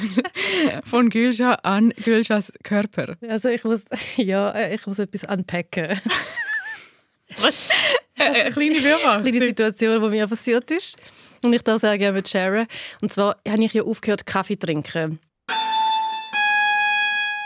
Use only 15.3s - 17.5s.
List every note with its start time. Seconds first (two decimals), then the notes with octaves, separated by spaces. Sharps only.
15.48 A5
16.33 G#5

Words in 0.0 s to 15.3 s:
von Gülşah an Gülşahs Körper. Also ich muss, ja, äh, ich muss etwas unpacken. Äh, eine kleine Beobachtung. Eine Situation, die mir passiert ist. Und ich da sehr gerne mit sharen. Und zwar habe ich ja aufgehört, Kaffee zu trinken.